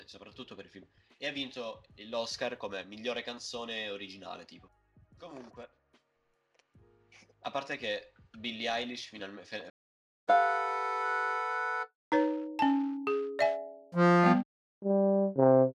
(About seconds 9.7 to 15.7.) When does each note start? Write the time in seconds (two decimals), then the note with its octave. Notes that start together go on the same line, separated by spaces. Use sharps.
10.29 G4 A4 B4 F5 F#5
12.12 D#4 B4 C#5
12.59 C#4 A5
13.07 G#4
13.39 D5 E5 G#5
13.95 F3
14.23 G3 B3
14.85 G3
15.37 C3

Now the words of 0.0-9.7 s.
soprattutto per il film. E ha vinto l'Oscar come migliore canzone originale, tipo. Comunque, a parte che Billie Eilish finalmente,